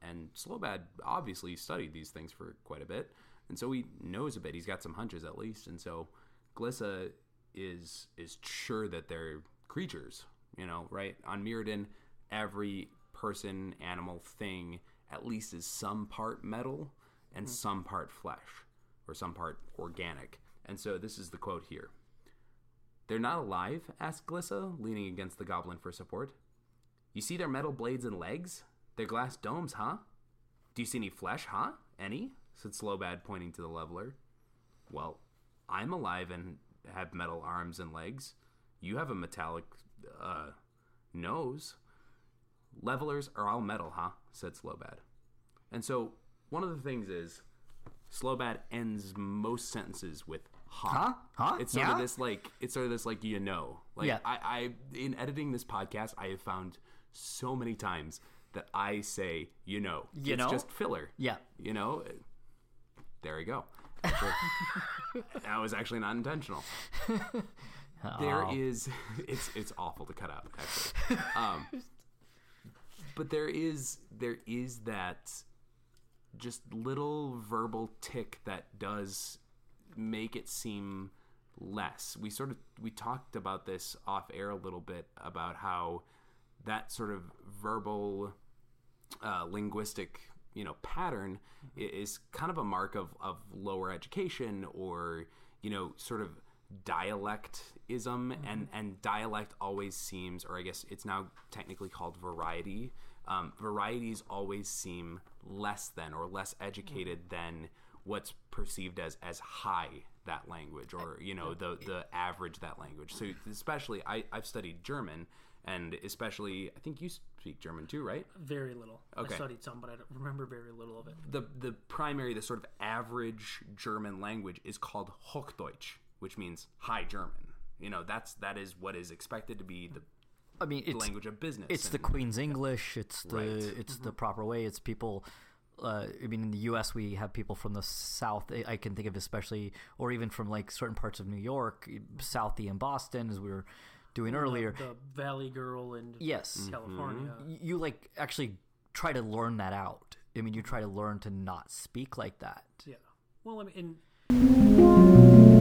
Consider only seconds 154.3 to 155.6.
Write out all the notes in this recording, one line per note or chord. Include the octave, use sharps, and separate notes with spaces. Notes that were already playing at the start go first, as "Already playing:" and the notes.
Already playing: B3
C4
G#3
F4
F#3
B2
A3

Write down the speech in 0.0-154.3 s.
And Slobad obviously studied these things for quite a bit, and so he knows a bit. He's got some hunches at least, and so Glissa is is sure that they're creatures. You know, right on Mirrodin, every person, animal, thing at least is some part metal and mm-hmm. some part flesh or some part organic. And so this is the quote here. They're not alive? asked Glissa, leaning against the goblin for support. You see their metal blades and legs? Their glass domes, huh? Do you see any flesh, huh? Any? said Slobad, pointing to the leveler. Well, I'm alive and have metal arms and legs. You have a metallic uh, nose. Levelers are all metal, huh? Said Slobad. And so one of the things is Slobad ends most sentences with huh. Huh? Huh? It's sort yeah? of this like it's sort of this like you know. Like Yeah. I, I in editing this podcast I have found so many times that I say, you know. You it's know? just filler. Yeah. You know? There we go. That was actually not intentional. There is it's it's awful to cut out actually. Um, but there is there is that just little verbal tick that does make it seem less. We sort of we talked about this off air a little bit about how that sort of verbal uh, linguistic you know pattern is kind of a mark of of lower education or you know sort of dialectism and and dialect always seems or i guess it's now technically called variety um, varieties always seem less than or less educated than what's perceived as as high that language or you know the the average that language so especially i i've studied german and especially i think you speak german too right Very little. Okay. I studied some, but I don't remember very little of it. the the primary the sort of average German language is called Hochdeutsch, which means high German. You know, that's that is what is expected to be the I mean, it's language of business. it's the and- Queen's English. It's the Right. it's the mm-hmm. proper way. It's people. Uh, I mean, in the U.S., we have people from the South. I I can think of especially, or even from like certain parts of New York, Southie and Boston, as we were doing earlier. The Valley Girl and yes, mm-hmm. California. Mm-hmm. Y- you like actually try to learn that out. I mean, you try to learn to not speak like that. Yeah. Well, I mean, and